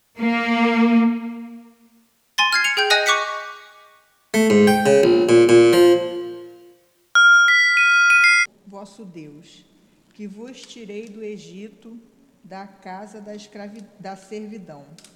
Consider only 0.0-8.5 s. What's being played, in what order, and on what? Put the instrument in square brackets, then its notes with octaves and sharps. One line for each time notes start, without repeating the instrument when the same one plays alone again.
[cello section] A#3
[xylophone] G#5 C6 A6
F6 G#6 C7
C#7 F7
G#4 G5 G6
D#5 G#5 D#6 F#6 A#6
C#6 D6 F#6 B6 C#7
[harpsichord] A3
G#2
G5
C#3
A#1
A#2
A#2
F3
[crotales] F6
B6
D#7
D#7
C7